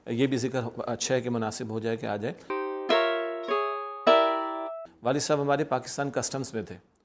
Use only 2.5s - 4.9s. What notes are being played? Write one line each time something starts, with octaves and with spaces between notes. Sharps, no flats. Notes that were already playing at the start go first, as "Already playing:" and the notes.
Already playing: D#4 G4 C5
F4 A#4 C#5 E5
G#4 C#5
E4 G4 A#4 D5 E5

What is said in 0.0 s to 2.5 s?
یہ بھی ذکر اچھا ہے کہ مناسب ہو جائے کہ آ جائے